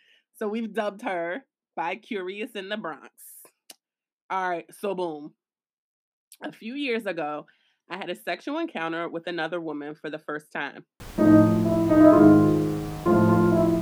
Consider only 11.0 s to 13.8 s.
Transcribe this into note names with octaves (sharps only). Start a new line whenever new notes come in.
A2 F3 D#4
E4
D#4
E4
G#2 D#3 F4
A2 F3 F4
F4
E4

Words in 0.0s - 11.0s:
So we've dubbed her by Curious in the Bronx. All right. So boom. A few years ago, I had a sexual encounter with another woman for the first time.